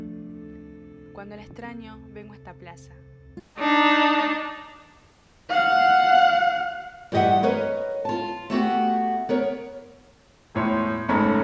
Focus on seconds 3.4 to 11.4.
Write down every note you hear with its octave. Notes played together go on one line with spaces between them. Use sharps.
D4 D#4
F5 F#5
G2 E3 G4 D#5 E5 F#5
A#4 B4 C#5 D#5
F4 A5
A3 B3 F#4 G4
B3 A#4 C#5
E1 A2 C#5 C6
F#1 G#2 A3 C#4 B5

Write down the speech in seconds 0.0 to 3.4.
Cuando la extraño, vengo a esta plaza,